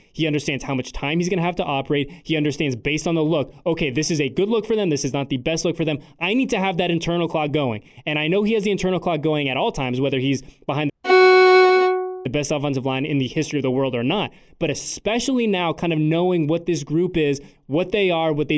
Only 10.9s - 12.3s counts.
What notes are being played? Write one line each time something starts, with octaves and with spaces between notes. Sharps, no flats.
F#4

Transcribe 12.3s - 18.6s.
the best offensive line in the history of the world or not. But especially now, kind of knowing what this group is, what they are, what they